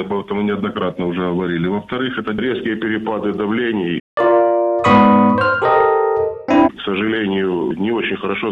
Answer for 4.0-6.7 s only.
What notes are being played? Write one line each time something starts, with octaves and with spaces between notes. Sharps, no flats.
F4 A#4 D5
G#2 B3 D5 B5 C#6 D#6
C5 F6
G4 A4 A#4 C5 D#5
C4 D4 E4